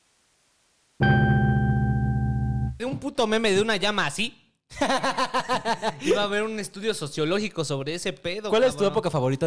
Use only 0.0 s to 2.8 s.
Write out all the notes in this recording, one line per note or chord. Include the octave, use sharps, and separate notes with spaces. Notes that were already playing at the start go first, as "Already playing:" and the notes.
G1 C#2 B2 G5 G6